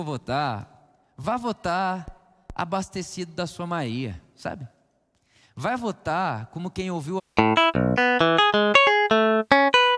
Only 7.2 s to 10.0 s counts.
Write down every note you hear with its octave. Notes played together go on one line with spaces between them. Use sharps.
A2
E4
B1
B3
E3
G#4
G#3
C#5
G#4
A3
C#4
B4